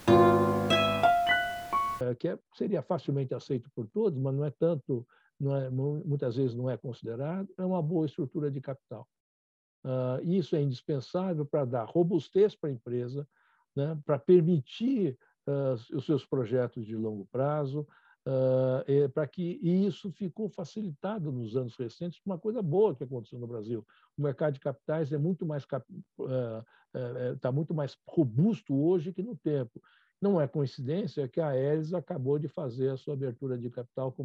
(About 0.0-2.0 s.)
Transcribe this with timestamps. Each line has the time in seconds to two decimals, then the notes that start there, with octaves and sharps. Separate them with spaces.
0.08 G#1 B3 F4
0.70 E5 G#5
1.03 F5
1.27 F#6 B6 F#7
1.73 C#6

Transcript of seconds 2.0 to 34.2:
que seria facilmente aceito por todos, mas não é tanto não é, muitas vezes não é considerado, é uma boa estrutura de capital. Uh, isso é indispensável para dar robustez para a empresa, né, para permitir uh, os seus projetos de longo prazo, uh, para que e isso ficou facilitado nos anos recentes uma coisa boa que aconteceu no Brasil. O mercado de capitais é muito mais está muito mais robusto hoje que no tempo. Não é coincidência que a Aeres acabou de fazer a sua abertura de capital com